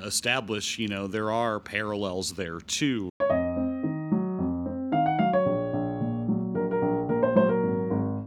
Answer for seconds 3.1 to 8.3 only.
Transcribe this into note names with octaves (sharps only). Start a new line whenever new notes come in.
C#5
F2 D#5
C4
D#3
F#3
F2
C4
D#3 F5
F#5
F#3 F5
C#5
A#1
A#1
A#2
F#3
A#1 A#4
A#4
A#1
A#2 A#4
C5
F#3 C5
A#4
G#1
G#1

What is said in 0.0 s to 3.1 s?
establish, you know, there are parallels there too,